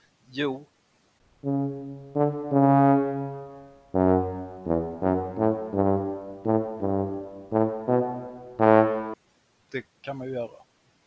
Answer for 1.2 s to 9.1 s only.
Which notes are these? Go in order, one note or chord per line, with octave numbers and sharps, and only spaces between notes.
C#3
D3
C#3
F#2
E2
F#2
A2
G2
A2
G2
A2
B2
A2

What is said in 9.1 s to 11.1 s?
det kan man ju göra.